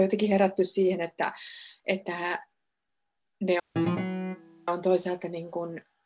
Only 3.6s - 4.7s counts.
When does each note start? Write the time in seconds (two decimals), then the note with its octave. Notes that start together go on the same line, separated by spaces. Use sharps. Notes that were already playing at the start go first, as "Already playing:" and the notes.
3.76 E3
3.86 F3
3.97 F#3